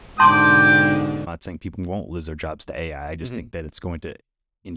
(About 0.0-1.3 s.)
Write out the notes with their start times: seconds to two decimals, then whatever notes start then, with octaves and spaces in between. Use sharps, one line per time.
0.20 G#2 B2 D3 G5 A5 C6 D6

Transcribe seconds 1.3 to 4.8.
not saying people won't lose their jobs to AI. I just Mhm. think that it's going to, in